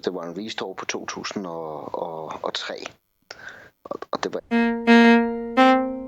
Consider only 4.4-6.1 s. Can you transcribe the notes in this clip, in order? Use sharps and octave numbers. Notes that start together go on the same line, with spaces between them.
A#3
A#3
C4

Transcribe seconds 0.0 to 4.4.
det var en restore på 2003. Og, og det var